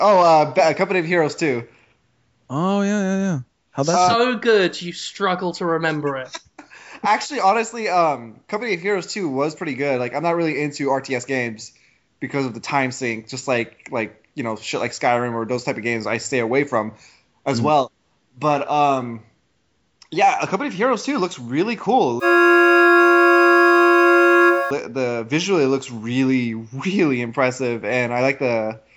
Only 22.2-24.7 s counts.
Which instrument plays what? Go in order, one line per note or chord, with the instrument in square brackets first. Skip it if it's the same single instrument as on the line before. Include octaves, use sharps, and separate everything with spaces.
[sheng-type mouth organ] F4 C#5 D#6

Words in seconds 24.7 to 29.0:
The visually it looks really really impressive, and I like the